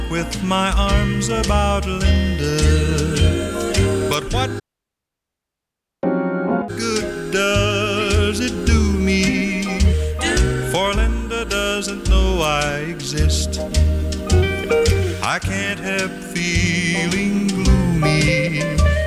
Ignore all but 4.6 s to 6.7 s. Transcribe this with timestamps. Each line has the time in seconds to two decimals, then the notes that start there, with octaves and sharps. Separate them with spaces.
6.03 F3 F#3 C4 C#4 D#4 G4
6.47 G#3 B3 F5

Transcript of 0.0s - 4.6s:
with my arms about Linda. But what